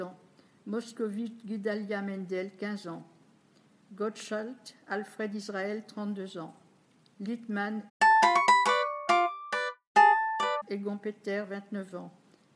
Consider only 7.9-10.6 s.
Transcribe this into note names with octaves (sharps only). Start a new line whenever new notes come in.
A5
F4 B5
C#6
B5
B4 D5 C#6
F4 D6
B4 D5
G#4 A5
B4 D5